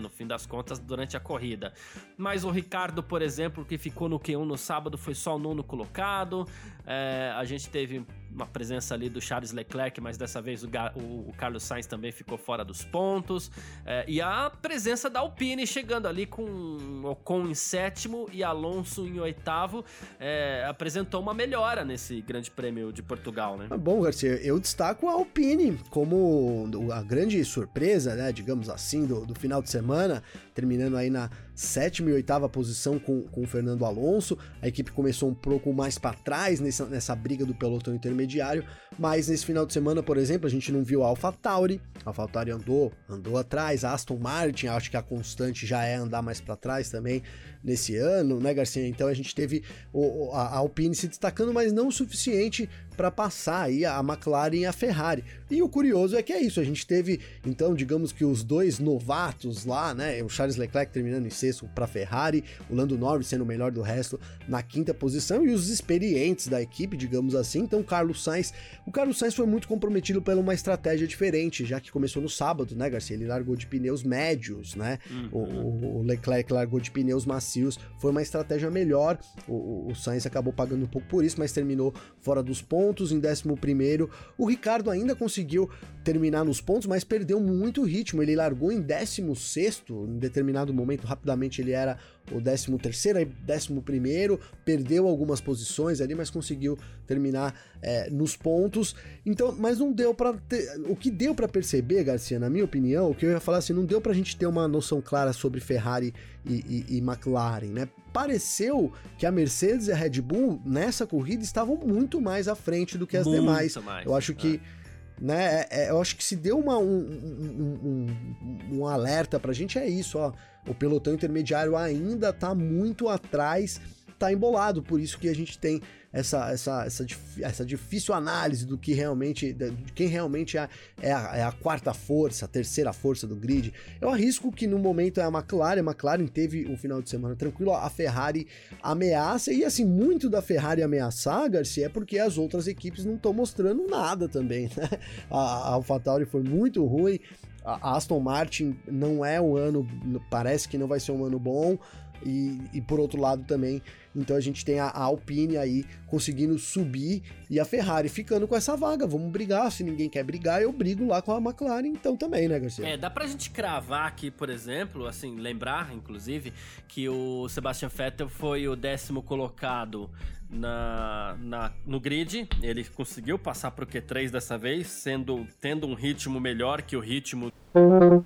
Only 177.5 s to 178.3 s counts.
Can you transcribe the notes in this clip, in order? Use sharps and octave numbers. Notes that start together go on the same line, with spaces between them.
F3
F#3
F3
F3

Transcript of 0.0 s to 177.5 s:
No fim das contas, durante a corrida. Mas o Ricardo, por exemplo, que ficou no Q1 no sábado, foi só o nono colocado. É, a gente teve uma presença ali do Charles Leclerc, mas dessa vez o, o, o Carlos Sainz também ficou fora dos pontos. É, e a presença da Alpine chegando ali com Ocon em sétimo e Alonso em oitavo, é, apresentou uma melhora nesse Grande Prêmio de Portugal, né? Ah, bom, Garcia, eu destaco a Alpine como a grande surpresa, né, digamos assim, do, do final de semana, terminando aí na sétima e oitava posição com, com o Fernando Alonso. A equipe começou um pouco mais para trás nessa, nessa briga do pelotão intermediário, mas nesse final de semana, por exemplo, a gente não viu a AlphaTauri. A AlphaTauri andou, andou atrás, a Aston Martin, acho que a constante já é andar mais para trás também nesse ano, né, Garcia? Então a gente teve a Alpine se destacando, mas não o suficiente para passar aí a McLaren e a Ferrari. E o curioso é que é isso, a gente teve, então, digamos que os dois novatos lá, né, o Charles Leclerc terminando em sexto para Ferrari, o Lando Norris sendo o melhor do resto na quinta posição e os experientes da equipe, digamos assim. Então, Carlos Sainz, o Carlos Sainz foi muito comprometido por uma estratégia diferente, já que começou no sábado, né, Garcia? Ele largou de pneus médios, né? Uhum. O, o, Leclerc largou de pneus macios, foi uma estratégia melhor. O, o Sainz acabou pagando um pouco por isso, mas terminou fora dos pontos em 11 primeiro. O Ricardo ainda conseguiu terminar nos pontos, mas perdeu muito ritmo. Ele largou em 16 em determinado momento, rapidamente ele era o 13 terceiro, aí 11 primeiro, perdeu algumas posições ali, mas conseguiu terminar é, nos pontos. Então, mas não deu para o que deu para perceber, Garcia, na minha opinião, o que eu ia falar assim, não deu para a gente ter uma noção clara sobre Ferrari e, e, e McLaren, né? Pareceu que a Mercedes e a Red Bull nessa corrida estavam muito mais à frente do que as muito demais. Mais, eu acho que né? É, é, eu acho que se deu uma, um, um, um, um alerta pra gente é isso, ó. O pelotão intermediário ainda tá muito atrás tá embolado, por isso que a gente tem essa, essa, essa, essa difícil análise do que realmente, de quem realmente é, é, a, é a quarta força, a terceira força do grid. Eu arrisco que no momento é a McLaren, a McLaren teve um final de semana tranquilo, a Ferrari ameaça, e assim, muito da Ferrari ameaçar, Garcia, é porque as outras equipes não estão mostrando nada também, né? A, a AlphaTauri foi muito ruim, a Aston Martin não é um ano, parece que não vai ser um ano bom. E, e por outro lado também, então a gente tem a, a Alpine aí conseguindo subir e a Ferrari ficando com essa vaga. Vamos brigar, se ninguém quer brigar, eu brigo lá com a McLaren então também, né, Garcia? É, dá pra gente cravar aqui, por exemplo, assim, lembrar, inclusive, que o Sebastian Vettel foi o décimo colocado na, na, no grid. Ele conseguiu passar pro Q3 dessa vez, sendo tendo um ritmo melhor que o ritmo